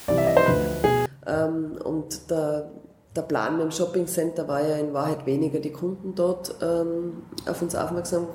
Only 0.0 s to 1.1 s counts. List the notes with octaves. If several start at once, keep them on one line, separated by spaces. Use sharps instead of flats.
C2 C3 E3 D5
E5
D#5
C5
D2 D3 F3 B4
B2 G#4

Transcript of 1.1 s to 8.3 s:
Ähm, und der, der Plan mit dem Shopping Center war ja in Wahrheit weniger die Kunden dort ähm, auf uns aufmerksam